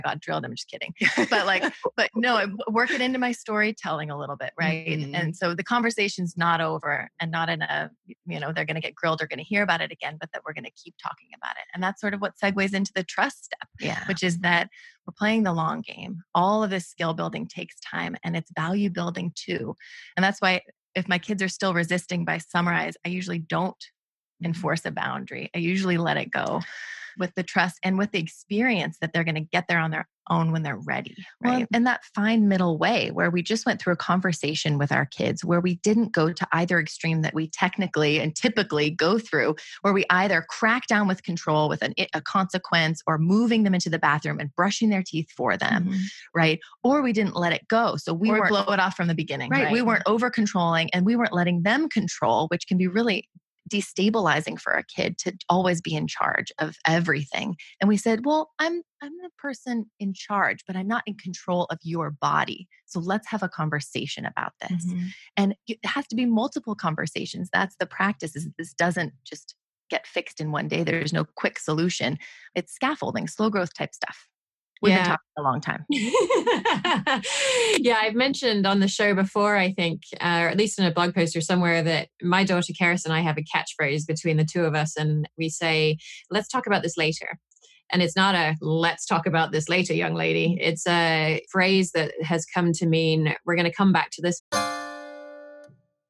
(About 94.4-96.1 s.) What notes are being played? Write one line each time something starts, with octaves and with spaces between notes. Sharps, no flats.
D4 C5 D5 F5 G#5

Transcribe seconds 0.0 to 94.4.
got drilled. I'm just kidding. But like, but no, I work it into my storytelling a little bit, right? Mhm. And so the conversation's not over and not in a, you know, they're going to get grilled or going to hear about it again, but that we're going to keep talking about it. And that's sort of what segues into the trust step, Yeah. which is that we're playing the long game. All of this skill building takes time and it's value building too. And that's why if my kids are still resisting by summarize, I usually don't. Enforce a boundary. I usually let it go with the trust and with the experience that they're going to get there on their own when they're ready. Well, Right. and that fine middle way where we just went through a conversation with our kids where we didn't go to either extreme that we technically and typically go through, where we either crack down with control with an, a consequence or moving them into the bathroom and brushing their teeth for them, Mhm. right? Or we didn't let it go. So we or blow it off from the beginning. right, We weren't over controlling and we weren't letting them control, which can be really destabilizing for a kid to always be in charge of everything. And we said, "Well, I'm I'm the person in charge, but I'm not in control of your body. So let's have a conversation about this." Mhm. And it has to be multiple conversations. That's the practice is this doesn't just get fixed in one day. There's no quick solution. It's scaffolding, slow growth type stuff. We've Yeah. been talking a long time. yeah, I've mentioned on the show before, I think, uh, or at least in a blog post or somewhere, that my daughter Karis and I have a catchphrase between the two of us, and we say, let's talk about this later. And it's not a let's talk about this later, young lady. It's a phrase that has come to mean we're going to come back to this